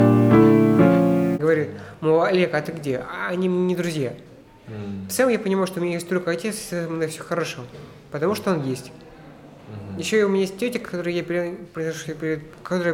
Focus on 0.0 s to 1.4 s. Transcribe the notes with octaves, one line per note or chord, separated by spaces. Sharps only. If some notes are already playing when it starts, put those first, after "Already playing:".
Already playing: A#2 G3 D4
D3 A3 E4
F3 C#4 F4